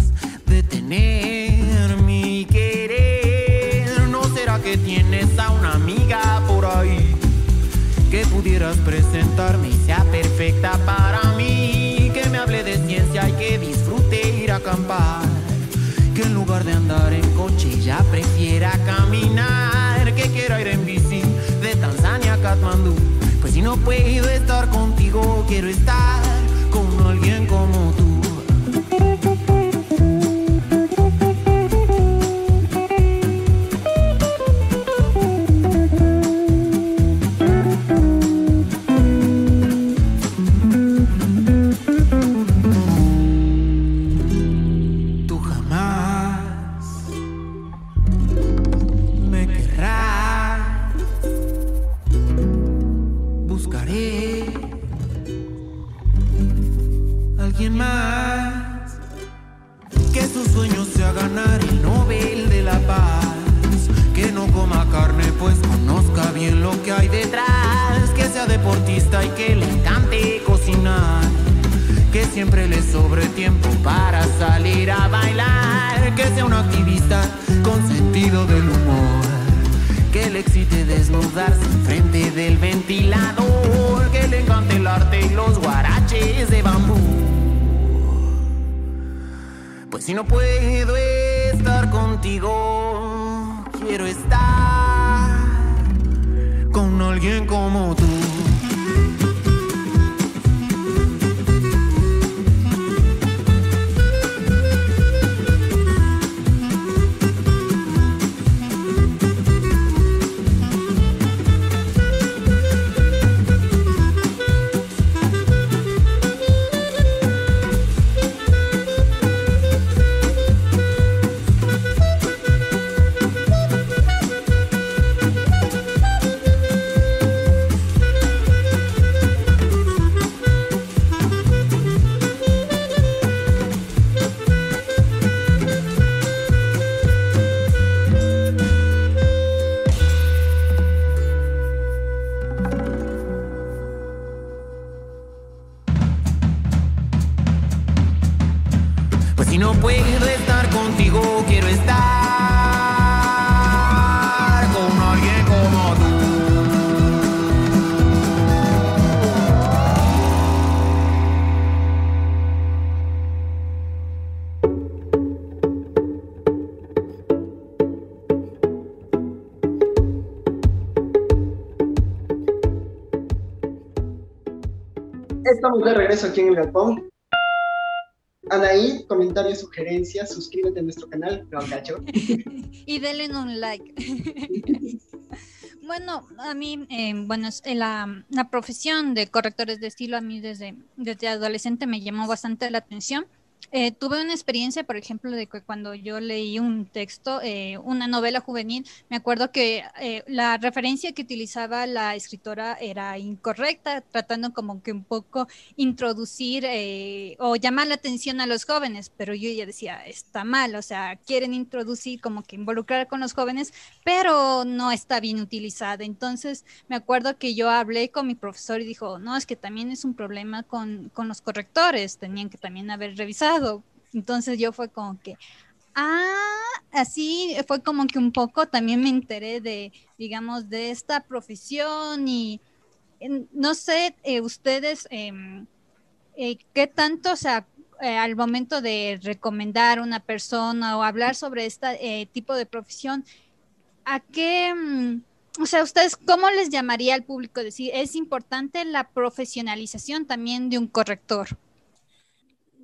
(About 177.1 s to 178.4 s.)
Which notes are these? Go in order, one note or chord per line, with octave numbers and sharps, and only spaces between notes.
F5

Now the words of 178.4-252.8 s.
Anaí, comentarios, sugerencias, suscríbete a nuestro canal, Gacho. y denle un like. bueno, a mí, eh, bueno, la, la, profesión de correctores de estilo a mí desde, desde adolescente me llamó bastante la atención eh, tuve una experiencia, por ejemplo, de que cuando yo leí un texto, eh, una novela juvenil, me acuerdo que eh, la referencia que utilizaba la escritora era incorrecta, tratando como que un poco introducir o llamar la atención a los jóvenes, pero yo ya decía, está mal, o sea, quieren introducir como que involucrar con los jóvenes, pero no está bien utilizada. Entonces, me acuerdo que yo hablé con mi profesor y dijo, no, es que también es un problema con, con los correctores, tenían que también haber revisado entonces yo fue como que, ah, así fue como que un poco también me enteré de, digamos, de esta profesión y no sé, eh, ustedes, em, eh, ¿qué tanto, o sea, eh, al momento de recomendar una persona o hablar sobre este tipo de profesión, ¿a qué, mm, o sea, ustedes, cómo les llamaría al público decir, es importante la profesionalización también de un corrector?